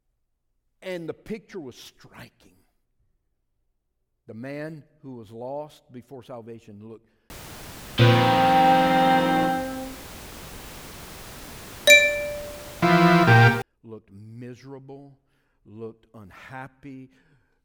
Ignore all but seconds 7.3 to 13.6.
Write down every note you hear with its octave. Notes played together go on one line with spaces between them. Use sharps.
A#2 D#3 F3 C4 B4 G5
D5 D7
E3 F3
A#2 G4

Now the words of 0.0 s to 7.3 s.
And the picture was striking. The man who was lost before salvation looked,